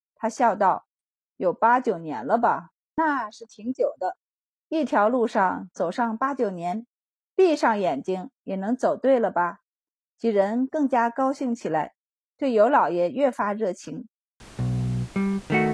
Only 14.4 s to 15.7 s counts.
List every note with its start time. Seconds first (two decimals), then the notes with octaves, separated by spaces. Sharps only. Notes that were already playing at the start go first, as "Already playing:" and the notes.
14.59 B1
15.16 G3
15.50 D#3 A3 F#4